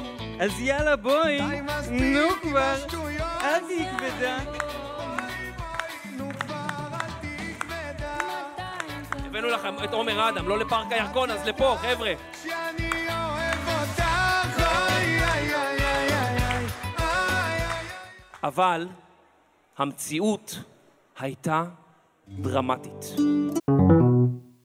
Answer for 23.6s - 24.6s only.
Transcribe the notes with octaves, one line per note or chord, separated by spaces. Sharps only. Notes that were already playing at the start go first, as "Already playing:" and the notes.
C#3
F#2
E3
B2